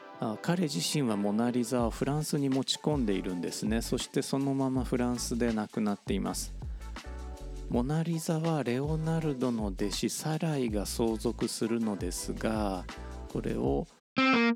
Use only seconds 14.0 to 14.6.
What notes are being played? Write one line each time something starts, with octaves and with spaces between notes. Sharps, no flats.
C4
A#3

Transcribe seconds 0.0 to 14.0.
彼自身はモナ・リザをフランスに持ち込んでいるんですね。そしてそのままフランスで亡くなっています。モナ・リザはレオナルドの弟子サライが相続するのですがこれを